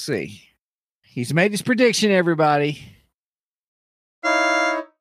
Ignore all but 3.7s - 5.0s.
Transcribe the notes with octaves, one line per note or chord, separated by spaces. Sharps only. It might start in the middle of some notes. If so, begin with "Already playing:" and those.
D#4 E4 C#5 F5